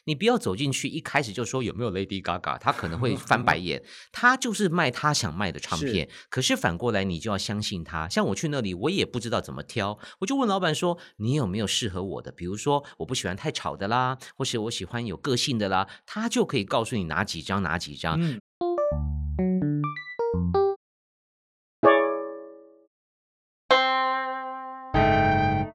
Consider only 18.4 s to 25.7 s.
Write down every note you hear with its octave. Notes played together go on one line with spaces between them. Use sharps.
F4
D5
D2
F#3
D3
D6
B6
A#4
F2
G4
E4 G#4 C#5 D5
C4
F#1 G#2 A3 D#4 G5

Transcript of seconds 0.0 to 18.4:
你不要走进去一开始就说有没有 Lady Gaga。他可能会翻白眼， 他就是卖他想卖的唱片。可是反过来，你就要相信他。像我去那里，我也不知道怎么挑，我就问老板说：“你有没有适合我的？比如说，我不喜欢太吵的啦，或是我喜欢有个性的啦。”他就可以告诉你哪几张，哪几张。